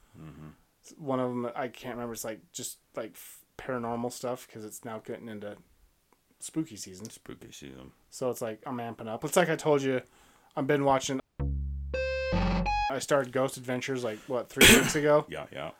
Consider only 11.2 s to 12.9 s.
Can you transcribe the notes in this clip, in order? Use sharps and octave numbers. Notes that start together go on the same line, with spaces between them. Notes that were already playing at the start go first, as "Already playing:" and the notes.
C#2
C5
F#1 F3 G3
G#5